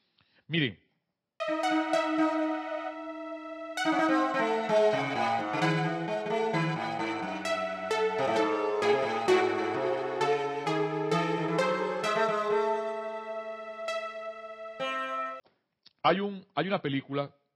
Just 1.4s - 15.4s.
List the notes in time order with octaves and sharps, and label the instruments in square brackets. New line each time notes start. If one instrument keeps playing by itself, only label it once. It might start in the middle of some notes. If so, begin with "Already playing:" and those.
Already playing: [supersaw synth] D#5 E5
[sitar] D#4
[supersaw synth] F#5
[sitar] D#4
[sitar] D#4 [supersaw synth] E5
[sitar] D#4
[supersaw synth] F#5
[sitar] D#4
C#4
D#4
C4
C4
A3
G#3
C3
A2
G#2
C#3
[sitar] D#3 [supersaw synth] F#5
[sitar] E3
G#3
G#3
A3
D#3
A2
G#2
F#2
[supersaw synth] E5
A4
[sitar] C3
A2
[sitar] G#2 [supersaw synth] A4
[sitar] A2 [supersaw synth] G#4
[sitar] C3
A2
[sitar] G#2 [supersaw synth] F#4
[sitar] C3
[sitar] C#3 [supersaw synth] A4
[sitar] D#3 [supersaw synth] G#4
[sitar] E3 [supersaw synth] A4
[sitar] D#3
E3
[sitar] F#3 [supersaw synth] C5
[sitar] G#3 [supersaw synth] E5
[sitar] A3
G#3
A3
[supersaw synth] E5
[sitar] C4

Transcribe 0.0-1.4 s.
Miren,